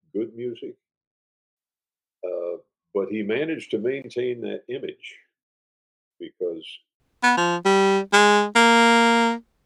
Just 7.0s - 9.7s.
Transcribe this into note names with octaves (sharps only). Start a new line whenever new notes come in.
B3
F3
G3
G#3
A#3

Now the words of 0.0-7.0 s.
good music. Uh, but he managed to maintain that image because